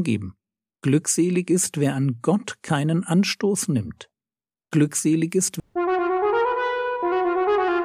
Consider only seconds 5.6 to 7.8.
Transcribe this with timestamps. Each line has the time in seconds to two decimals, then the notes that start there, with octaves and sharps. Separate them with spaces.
5.75 F4
5.87 F#4
5.99 F4
6.10 F#4
6.22 G#4
6.33 A#4
6.45 B4
6.56 B4
7.03 F4
7.12 F#4
7.25 F4
7.36 F#4
7.47 G#4
7.58 F#4
7.68 F4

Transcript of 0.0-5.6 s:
geben. Glückselig ist, wer an Gott keinen Anstoß nimmt. Glückselig ist,